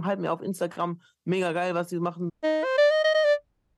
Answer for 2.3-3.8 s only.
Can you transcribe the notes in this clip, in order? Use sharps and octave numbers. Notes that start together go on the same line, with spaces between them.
D#4
C5
D5
D#5
D#5
D#5
D5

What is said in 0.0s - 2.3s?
halben Jahr auf Instagram. Mega geil, was Sie machen